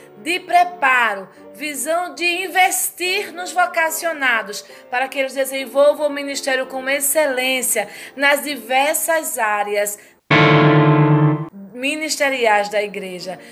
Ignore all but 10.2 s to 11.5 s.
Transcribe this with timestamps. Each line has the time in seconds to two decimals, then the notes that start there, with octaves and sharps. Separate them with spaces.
10.31 D3 D#3 E4 F4 A4 C#5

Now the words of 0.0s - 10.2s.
de preparo, visão de investir nos vocacionados, para que eles desenvolvam o ministério com excelência nas diversas áreas